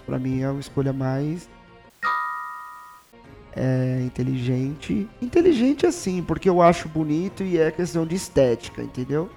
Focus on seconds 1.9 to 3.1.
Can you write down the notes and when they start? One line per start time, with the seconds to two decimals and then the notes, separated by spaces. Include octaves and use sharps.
2.03 B5 D6 D#6 F6 A#6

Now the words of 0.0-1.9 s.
Para mim é uma escolha mais